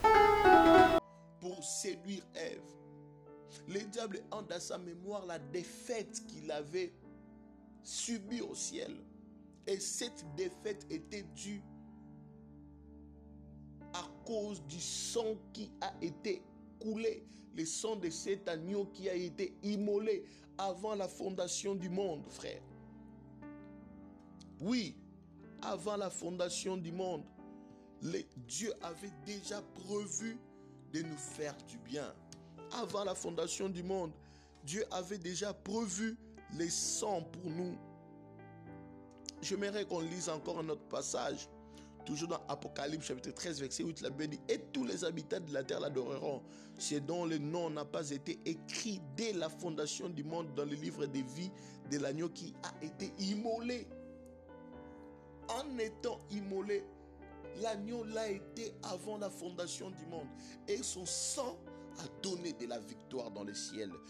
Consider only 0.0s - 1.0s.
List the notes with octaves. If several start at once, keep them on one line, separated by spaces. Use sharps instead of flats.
A4
G#4
F#4
E4
E4
F#4
E4